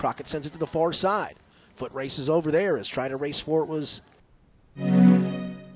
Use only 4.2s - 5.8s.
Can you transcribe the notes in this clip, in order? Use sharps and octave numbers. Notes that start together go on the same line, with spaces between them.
C#3 F#3 B3 D#5
D#5